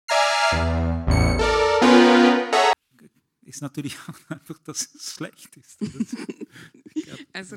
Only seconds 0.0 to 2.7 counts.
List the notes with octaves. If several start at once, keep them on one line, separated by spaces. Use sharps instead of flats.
D5 E5 G#5 A#5 F6 C7
E2
A1 E2 C#7
A4 A#4 D5
B3 C#4 F4 A#4 B4 G5
G#4 A4 C#5 E5 F#5 A#5